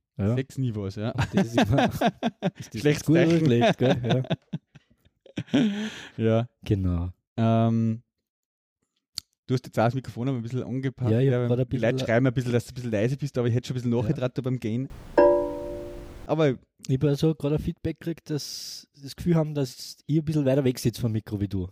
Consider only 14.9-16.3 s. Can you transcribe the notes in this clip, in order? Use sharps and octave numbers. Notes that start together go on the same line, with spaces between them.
D4 F4 B4 D5 A#5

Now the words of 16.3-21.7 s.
Aber Ich habe also gerade ein Feedback gekriegt, dass das Gefühl haben, dass ich ein bisschen weiter weg sitze vom Mikro wie du.